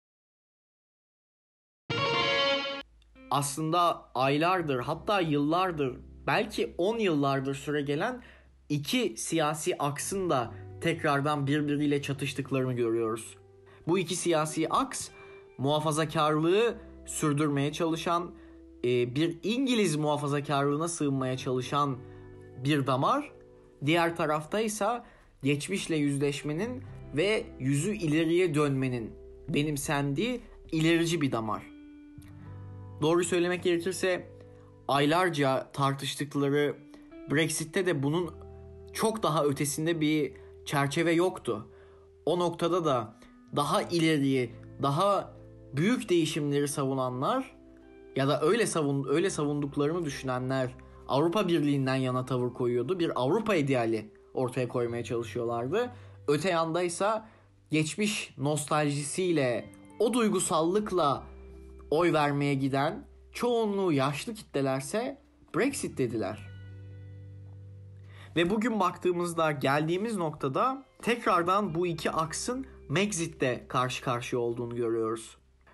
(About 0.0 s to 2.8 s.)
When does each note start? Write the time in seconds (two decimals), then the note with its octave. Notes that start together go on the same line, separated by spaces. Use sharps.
1.91 A#4
1.99 C#5
2.06 A#4
2.14 F4
2.22 C#4